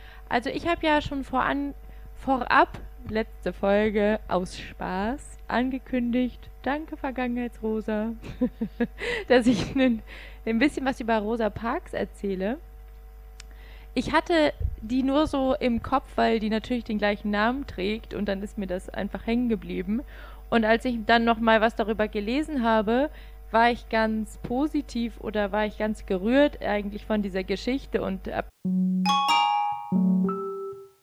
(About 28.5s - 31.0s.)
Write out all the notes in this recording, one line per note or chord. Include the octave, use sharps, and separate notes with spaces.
F#3
G#5 C#6
G#5 A#5 D#6 D7
F#3 A3
G4 E6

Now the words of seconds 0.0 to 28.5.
Also ich habe ja schon voran, vorab, letzte Folge, aus Spaß angekündigt, danke Vergangenheitsrosa, dass ich ein, ein bisschen was über Rosa Parks erzähle. Ich hatte die nur so im Kopf, weil die natürlich den gleichen Namen trägt und dann ist mir das einfach hängen geblieben. Und als ich dann noch mal was darüber gelesen habe, war ich ganz positiv oder war ich ganz gerührt eigentlich von dieser Geschichte und habe